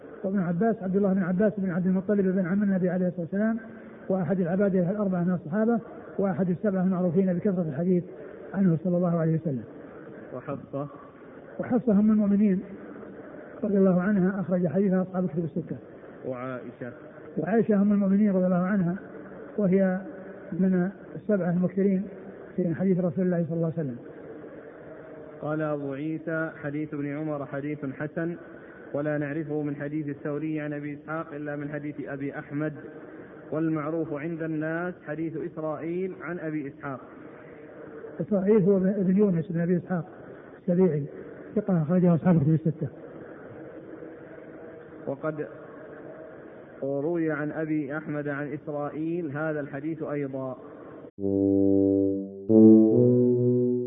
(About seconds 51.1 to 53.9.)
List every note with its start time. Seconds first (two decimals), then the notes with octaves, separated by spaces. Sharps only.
51.20 G2
52.49 A2
52.92 B2
53.34 B2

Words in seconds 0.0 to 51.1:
وابن عباس عبد الله بن عباس بن عبد المطلب بن عم النبي عليه الصلاة والسلام وأحد العبادة الأربعة من الصحابة وأحد السبعة المعروفين بكثرة الحديث عنه صلى الله عليه وسلم. وحفصة وحفصة أم المؤمنين رضي الله عنها أخرج حديثها أصحاب الكتب الستة. وعائشة وعائشة أم المؤمنين رضي الله عنها وهي من السبعة المكثرين في حديث رسول الله صلى الله عليه وسلم. قال أبو عيسى حديث ابن عمر حديث حسن ولا نعرفه من حديث الثوري عن أبي إسحاق إلا من حديث أبي أحمد والمعروف عند الناس حديث إسرائيل عن أبي إسحاق إسرائيل هو ابن يونس بن أبي إسحاق السبيعي ثقة أخرجه أصحاب الستة. وقد روي عن أبي أحمد عن إسرائيل هذا الحديث أيضا.